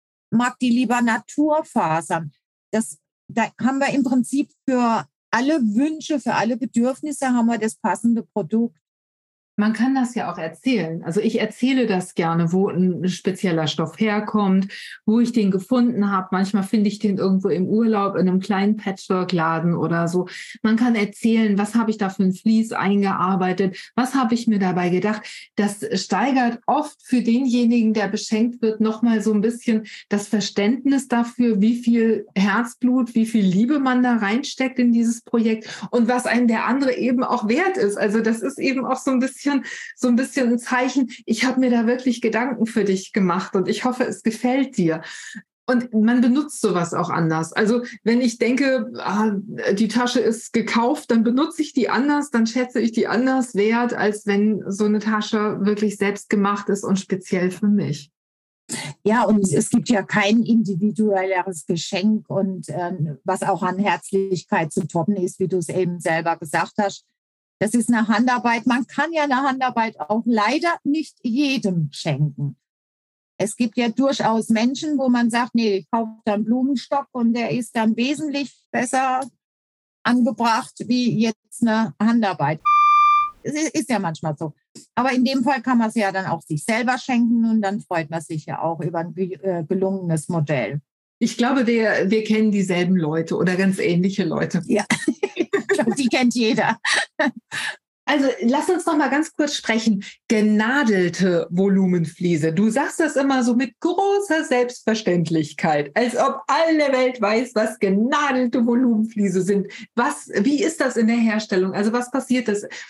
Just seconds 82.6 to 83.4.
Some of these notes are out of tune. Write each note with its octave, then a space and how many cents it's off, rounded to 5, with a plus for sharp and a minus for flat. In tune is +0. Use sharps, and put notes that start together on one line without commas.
D6 +20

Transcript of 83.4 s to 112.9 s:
Es ist, ja manchmal so. Aber in dem Fall kann man es ja dann auch sich selber schenken und dann freut man sich ja auch über ein äh, gelungenes Modell. Ich glaube, wir, wir kennen dieselben Leute oder ganz ähnliche Leute. Ja, die kennt jeder. Also lass uns noch mal ganz kurz sprechen. Genadelte Volumenfliese. Du sagst das immer so mit großer Selbstverständlichkeit, als ob alle Welt weiß, was genadelte Volumenfliese sind. Was, wie ist das in der Herstellung? Also was passiert das?